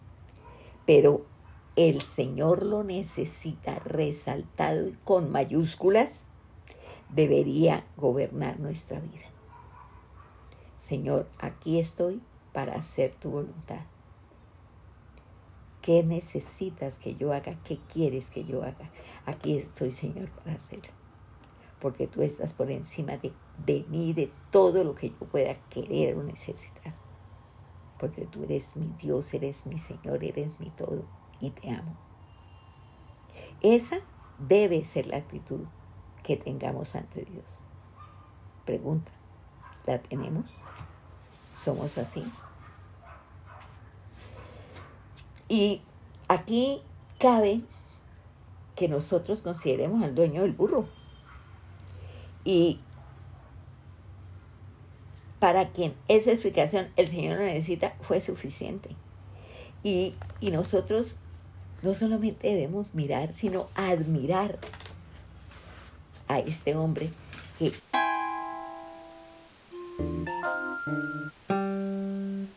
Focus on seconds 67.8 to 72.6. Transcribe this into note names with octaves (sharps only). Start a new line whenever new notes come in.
E4 G5 G#5 C6
F4
E2 D3
F3 A5 A#5
C4 D#4 F4 F6
D3 D#3
G3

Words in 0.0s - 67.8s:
Pero el Señor lo necesita resaltado con mayúsculas debería gobernar nuestra vida. Señor, aquí estoy para hacer tu voluntad. ¿Qué necesitas que yo haga? ¿Qué quieres que yo haga? Aquí estoy, Señor, para hacerlo. Porque tú estás por encima de, de mí, de todo lo que yo pueda querer o necesitar. Porque tú eres mi Dios, eres mi Señor, eres mi todo y te amo. Esa debe ser la actitud que tengamos ante Dios. Pregunta, ¿la tenemos? ¿Somos así? Y aquí cabe que nosotros consideremos al dueño del burro. Y para quien esa explicación el Señor necesita fue suficiente. Y, y nosotros no solamente debemos mirar, sino admirar a este hombre que